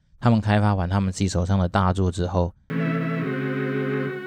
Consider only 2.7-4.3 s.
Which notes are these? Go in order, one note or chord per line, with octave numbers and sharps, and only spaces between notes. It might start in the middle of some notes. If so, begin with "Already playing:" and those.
Already playing: C3 E3 A3 C#4
E5
E5
C#3 G#3 C4 F#4